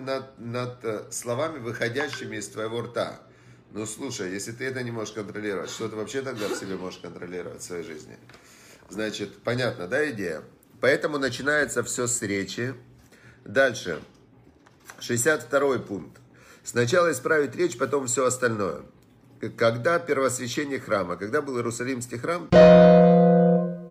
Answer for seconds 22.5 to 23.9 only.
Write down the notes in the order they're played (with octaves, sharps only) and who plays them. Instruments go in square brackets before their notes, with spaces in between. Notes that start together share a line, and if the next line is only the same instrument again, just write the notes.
[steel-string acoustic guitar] F3 B4 D#5